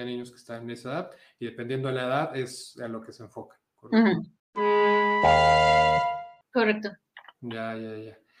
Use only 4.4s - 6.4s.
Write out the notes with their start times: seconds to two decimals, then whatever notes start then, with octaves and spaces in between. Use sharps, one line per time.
4.58 G#3 B5
5.23 D#2 F5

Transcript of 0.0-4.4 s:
niños que están en esa edad y dependiendo de la edad es a lo que se enfoca. ¿correcto?